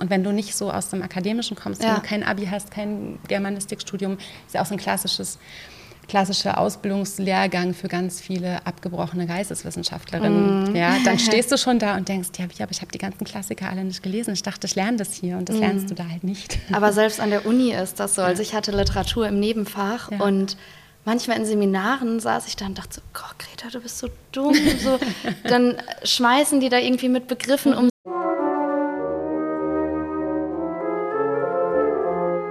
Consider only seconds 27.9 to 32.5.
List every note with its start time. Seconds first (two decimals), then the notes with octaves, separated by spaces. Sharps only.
28.06 F#3 F4
28.22 E4
28.37 F#3 D4
28.53 D4
28.68 F#3 D4
28.98 D#2
29.09 E4
29.12 D#4
29.29 D#2
29.59 D#2
29.89 D#2
30.20 F#3
30.51 F3 E4 F4
30.81 F3 G#4
31.11 C#3 A4
31.32 A#4
31.42 F3
31.52 A4
31.73 D2 A4
31.83 G#4
31.94 G4
32.03 F3 G#4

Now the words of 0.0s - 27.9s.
Und wenn du nicht so aus dem Akademischen kommst, ja. wenn du kein Abi hast, kein Germanistikstudium, ist ja auch so ein klassisches klassischer Ausbildungslehrgang für ganz viele abgebrochene Geisteswissenschaftlerinnen. Mm. Ja, dann stehst du schon da und denkst, ja, aber ich habe die ganzen Klassiker alle nicht gelesen. Ich dachte, ich lerne das hier und das mm. lernst du da halt nicht. Aber selbst an der Uni ist das so. Also ich hatte Literatur im Nebenfach ja. und manchmal in Seminaren saß ich da und dachte so, Gott, Greta, du bist so dumm. So, dann schmeißen die da irgendwie mit Begriffen um mhm.